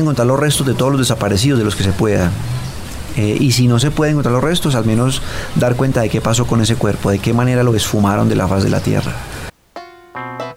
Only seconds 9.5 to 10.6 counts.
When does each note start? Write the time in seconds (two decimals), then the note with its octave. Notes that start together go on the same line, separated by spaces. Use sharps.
9.76 F4 F#4
10.15 B2 C4
10.40 B3 B4 E5